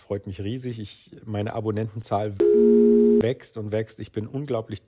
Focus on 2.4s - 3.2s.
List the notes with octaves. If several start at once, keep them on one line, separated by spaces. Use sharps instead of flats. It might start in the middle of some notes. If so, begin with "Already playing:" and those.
Already playing: F4 G#4
A#3